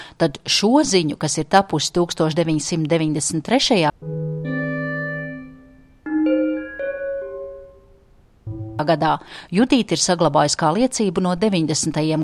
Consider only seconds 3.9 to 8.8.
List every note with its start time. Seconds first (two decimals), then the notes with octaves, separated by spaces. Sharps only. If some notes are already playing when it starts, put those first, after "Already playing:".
4.02 D#3 G#4 B4
4.45 C4 D5
6.06 D#4
6.26 C5
6.57 G#6
6.79 C#5
7.22 G4
8.47 A2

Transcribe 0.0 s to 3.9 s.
tad šo ziņu, kas ir tapusi 1993.